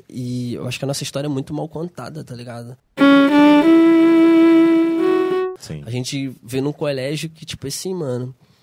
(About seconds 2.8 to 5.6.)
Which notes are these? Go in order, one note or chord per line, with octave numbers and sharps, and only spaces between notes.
C#4
D4
E4
F#4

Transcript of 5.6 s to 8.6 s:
Sim. A gente vê num colégio que, tipo assim, mano.